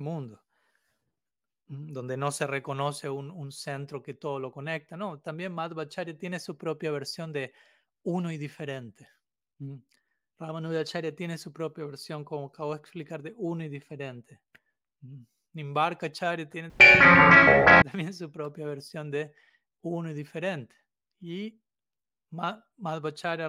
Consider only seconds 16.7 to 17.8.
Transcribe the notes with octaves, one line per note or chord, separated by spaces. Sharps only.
F#4 C#5 D5 G5 G#5
F3 C4 C#4
D3 F3 C#5
C#4 E4
C#2
F2 G#3 C#4 E4